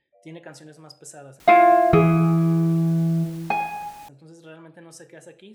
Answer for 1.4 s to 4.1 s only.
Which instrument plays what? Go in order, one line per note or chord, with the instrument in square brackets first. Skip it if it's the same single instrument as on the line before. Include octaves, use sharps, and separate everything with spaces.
[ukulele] E4 F4 F5
[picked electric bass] E3 [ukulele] G#4
[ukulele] G#5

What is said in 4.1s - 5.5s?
Entonces realmente no sé qué hace aquí.